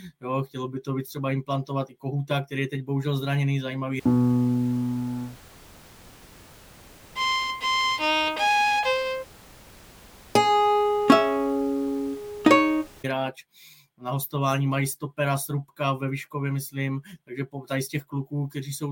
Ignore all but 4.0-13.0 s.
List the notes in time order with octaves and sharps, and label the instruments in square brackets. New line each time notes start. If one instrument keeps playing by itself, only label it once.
[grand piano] B2
[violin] C6
C6
D#4
G#5
C5
[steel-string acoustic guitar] G#4
[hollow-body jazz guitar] C#4 E5
D#4 C#5